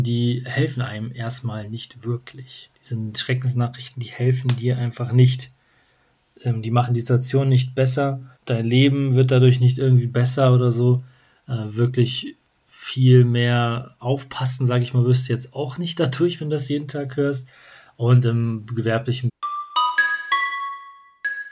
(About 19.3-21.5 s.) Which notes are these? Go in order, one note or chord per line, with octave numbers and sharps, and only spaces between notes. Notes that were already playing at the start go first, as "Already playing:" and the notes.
D6
B5 D#6
G#6
C#6 B6
G#6